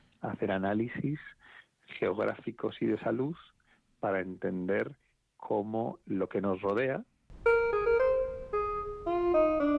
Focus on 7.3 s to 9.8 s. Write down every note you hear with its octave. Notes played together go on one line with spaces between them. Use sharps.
A#4
G#4
A#4
C5
G#4
F4
D#4
D4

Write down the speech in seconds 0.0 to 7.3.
hacer análisis geográficos y de salud para entender cómo lo que nos rodea,